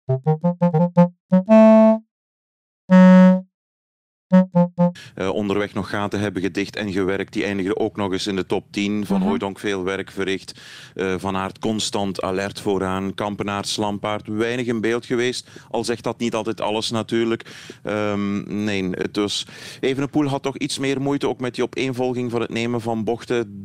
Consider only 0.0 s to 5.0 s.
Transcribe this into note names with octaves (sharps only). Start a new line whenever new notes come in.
C3
D#3
F3
F3
D#3
F3
F3
F#3
A3
F#3
F#3
F3
F3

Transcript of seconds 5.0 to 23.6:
uh, onderweg nog gaten hebben gedicht en gewerkt. Die eindigen ook nog eens in de top 10. Van mm -hmm. Hooydonk veel werk verricht. Uh, van Aert constant alert vooraan. Kampenaard, Slampaard, weinig in beeld geweest. Al zegt dat niet altijd alles natuurlijk. Um, nee, het was... Evenepoel had toch iets meer moeite ook met die opeenvolging voor het nemen van bochten